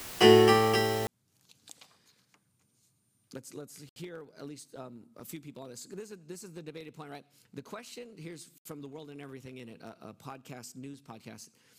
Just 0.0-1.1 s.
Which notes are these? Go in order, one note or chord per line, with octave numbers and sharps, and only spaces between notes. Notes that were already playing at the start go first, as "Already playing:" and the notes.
A2 A3 F#4
G4
G4